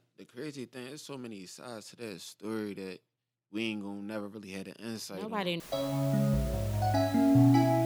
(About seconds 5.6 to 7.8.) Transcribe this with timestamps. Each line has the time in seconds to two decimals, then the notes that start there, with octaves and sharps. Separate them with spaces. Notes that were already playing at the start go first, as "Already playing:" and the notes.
5.72 C#3 C#5 E5
5.92 C#3
6.13 G#3
6.33 A#1
6.53 G#2
6.73 G#2
6.82 F#5
6.94 C#4 E5 G#5
7.14 A#3
7.35 B2
7.54 E4 E5 G#5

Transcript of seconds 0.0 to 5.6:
the crazy thing, there's so many sides to that story that we ain't gonna never really had an insight. Nobody on.